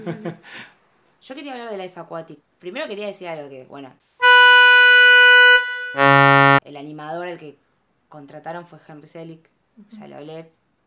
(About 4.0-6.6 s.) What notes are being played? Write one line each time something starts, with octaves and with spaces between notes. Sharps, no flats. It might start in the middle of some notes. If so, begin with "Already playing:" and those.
B4
C#3